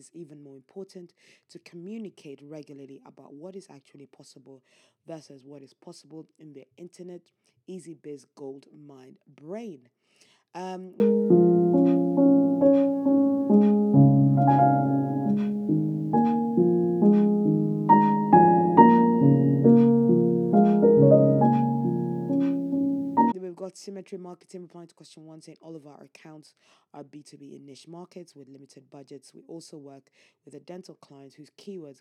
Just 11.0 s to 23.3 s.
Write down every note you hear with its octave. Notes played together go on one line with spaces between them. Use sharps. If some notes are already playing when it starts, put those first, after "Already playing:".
Already playing: G#3 A#4
F3
C#4
C#4
C#4 C#5
C#4
G#3
C#3
C#4 F5
G#5
F5
C#4
G#3
D#3
A#3 G#5
F3
G#3
D#3
G#3 A#5
F3 G#5
A#3 A#5
C#3
A#3
F3
G#3 F5
A#4
C#3
C#5
D#5
A#3 G#5
F3
C#4
C#4
A#3 A#5